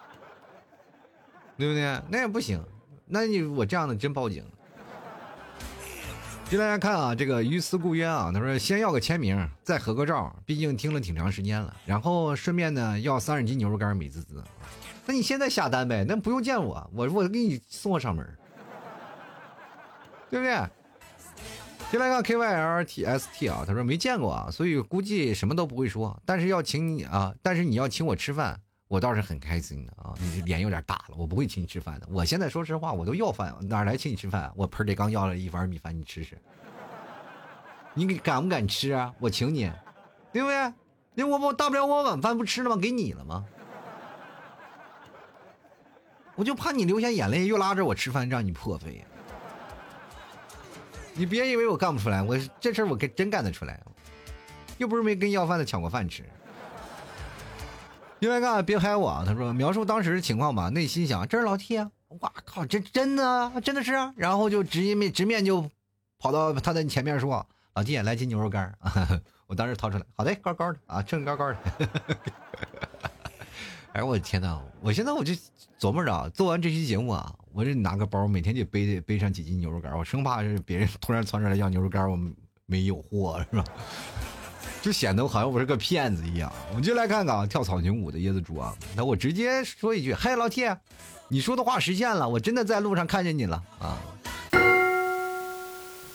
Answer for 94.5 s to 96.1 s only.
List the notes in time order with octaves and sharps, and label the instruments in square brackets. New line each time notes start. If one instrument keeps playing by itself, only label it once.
[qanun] F#4 [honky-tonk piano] F6 C7